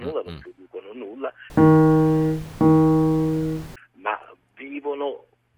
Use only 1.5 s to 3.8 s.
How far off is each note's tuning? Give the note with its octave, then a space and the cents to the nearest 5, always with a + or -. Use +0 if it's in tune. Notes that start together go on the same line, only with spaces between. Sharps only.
D#3 +20
D#3 +30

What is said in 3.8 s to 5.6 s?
ma vivono